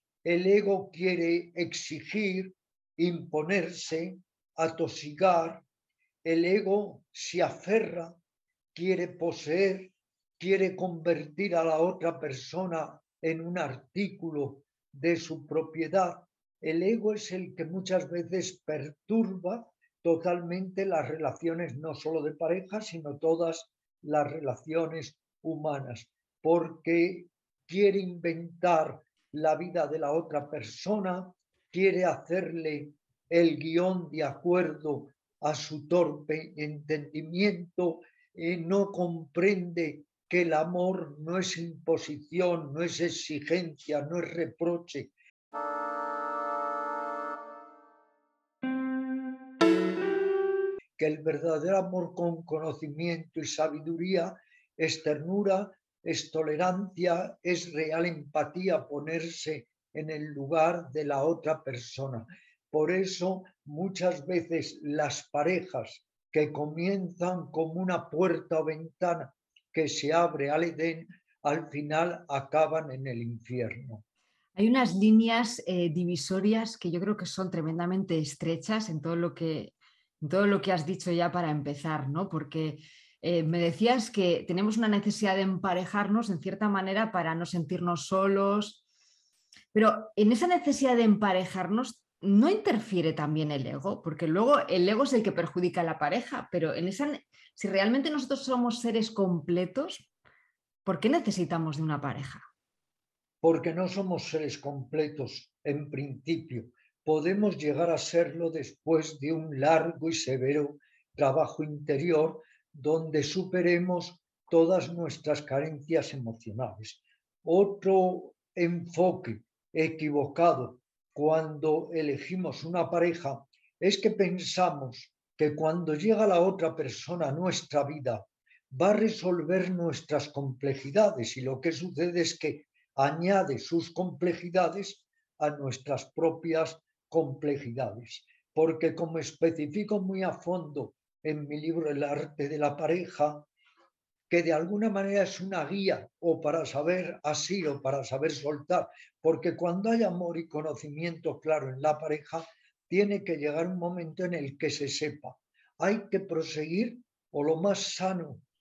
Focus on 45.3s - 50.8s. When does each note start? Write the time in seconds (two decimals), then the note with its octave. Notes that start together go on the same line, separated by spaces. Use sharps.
45.53 A#3 D4 D#4 A4
48.63 C4
49.61 F#3 E4 A4
49.97 F#4 G4